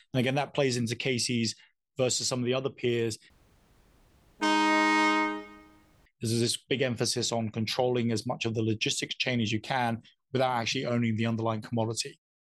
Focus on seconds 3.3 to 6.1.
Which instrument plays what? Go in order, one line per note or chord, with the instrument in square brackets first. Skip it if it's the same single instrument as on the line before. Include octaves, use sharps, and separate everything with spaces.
[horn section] G#3 D#4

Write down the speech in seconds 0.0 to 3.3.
And again, that plays into Casey's versus some of the other peers.